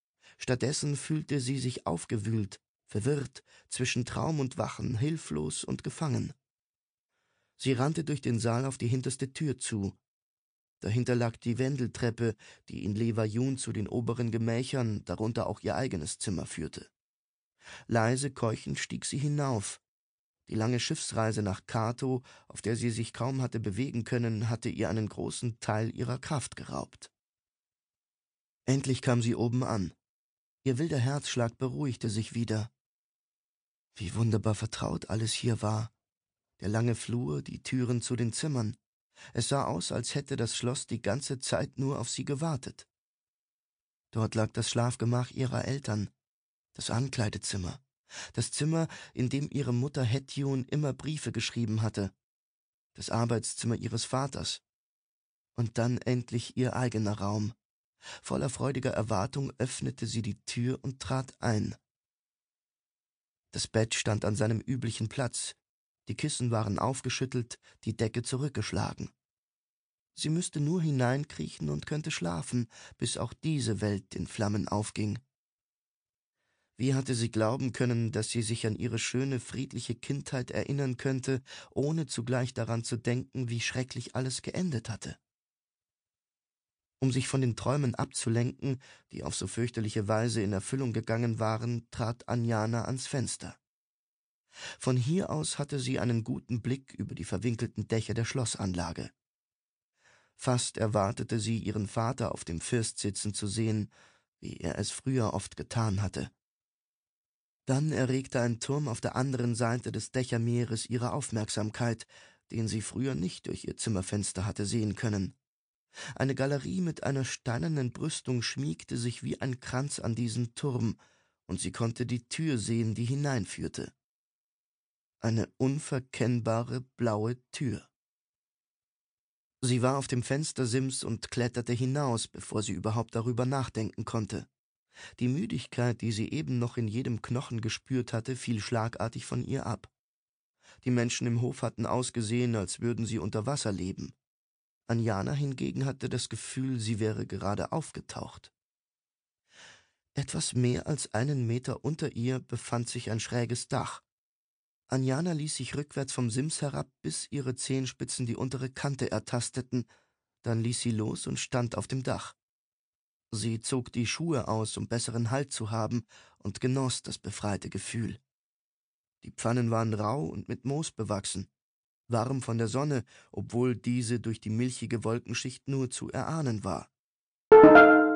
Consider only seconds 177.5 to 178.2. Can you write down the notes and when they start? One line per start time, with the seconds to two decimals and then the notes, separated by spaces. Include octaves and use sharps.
177.52 A4
177.64 D#4
177.75 F5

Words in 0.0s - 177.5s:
Stattdessen fühlte sie sich aufgewühlt, verwirrt, zwischen Traum und Wachen, hilflos und gefangen. Sie rannte durch den Saal auf die hinterste Tür zu. Dahinter lag die Wendeltreppe, die in Levajun zu den oberen Gemächern, darunter auch ihr eigenes Zimmer führte. Leise keuchend stieg sie hinauf. Die lange Schiffsreise nach Kato, auf der sie sich kaum hatte bewegen können, hatte ihr einen großen Teil ihrer Kraft geraubt. Endlich kam sie oben an. Ihr wilder Herzschlag beruhigte sich wieder. Wie wunderbar vertraut alles hier war. Der lange Flur, die Türen zu den Zimmern. Es sah aus, als hätte das Schloss die ganze Zeit nur auf sie gewartet. Dort lag das Schlafgemach ihrer Eltern, das Ankleidezimmer, das Zimmer, in dem ihre Mutter Hetjun immer Briefe geschrieben hatte, das Arbeitszimmer ihres Vaters und dann endlich ihr eigener Raum, Voller freudiger Erwartung öffnete sie die Tür und trat ein. Das Bett stand an seinem üblichen Platz, die Kissen waren aufgeschüttelt, die Decke zurückgeschlagen. Sie müsste nur hineinkriechen und könnte schlafen, bis auch diese Welt in Flammen aufging. Wie hatte sie glauben können, dass sie sich an ihre schöne, friedliche Kindheit erinnern könnte, ohne zugleich daran zu denken, wie schrecklich alles geendet hatte? Um sich von den Träumen abzulenken, die auf so fürchterliche Weise in Erfüllung gegangen waren, trat Anjana ans Fenster. Von hier aus hatte sie einen guten Blick über die verwinkelten Dächer der Schlossanlage. Fast erwartete sie, ihren Vater auf dem First sitzen zu sehen, wie er es früher oft getan hatte. Dann erregte ein Turm auf der anderen Seite des Dächermeeres ihre Aufmerksamkeit, den sie früher nicht durch ihr Zimmerfenster hatte sehen können. Eine Galerie mit einer steinernen Brüstung schmiegte sich wie ein Kranz an diesen Turm, und sie konnte die Tür sehen, die hineinführte. Eine unverkennbare blaue Tür. Sie war auf dem Fenstersims und kletterte hinaus, bevor sie überhaupt darüber nachdenken konnte. Die Müdigkeit, die sie eben noch in jedem Knochen gespürt hatte, fiel schlagartig von ihr ab. Die Menschen im Hof hatten ausgesehen, als würden sie unter Wasser leben. Anjana hingegen hatte das Gefühl, sie wäre gerade aufgetaucht. Etwas mehr als einen Meter unter ihr befand sich ein schräges Dach. Anjana ließ sich rückwärts vom Sims herab, bis ihre Zehenspitzen die untere Kante ertasteten, dann ließ sie los und stand auf dem Dach. Sie zog die Schuhe aus, um besseren Halt zu haben, und genoss das befreite Gefühl. Die Pfannen waren rau und mit Moos bewachsen warm von der Sonne, obwohl diese durch die milchige Wolkenschicht nur zu erahnen war.